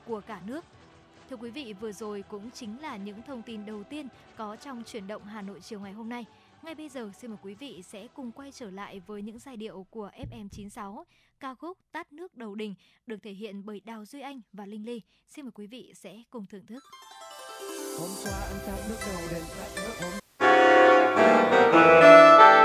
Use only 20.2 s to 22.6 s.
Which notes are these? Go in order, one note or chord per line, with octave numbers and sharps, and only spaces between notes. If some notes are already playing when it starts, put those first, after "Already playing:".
G#2 C3 C#4 F4 F#4
G#2 E3 G3 A3 A#3
A2 G3 B3 C4 A#4
F2 E3
D4 E5
E3 A3 G4 A4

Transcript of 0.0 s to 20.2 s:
của cả nước. Thưa quý vị, vừa rồi cũng chính là những thông tin đầu tiên có trong chuyển động Hà Nội chiều ngày hôm nay. Ngay bây giờ xin mời quý vị sẽ cùng quay trở lại với những giai điệu của FM96, ca khúc Tát nước đầu đình được thể hiện bởi Đào Duy Anh và Linh Ly. Xin mời quý vị sẽ cùng thưởng thức. Hôm qua anh tát nước đầu đình, hôm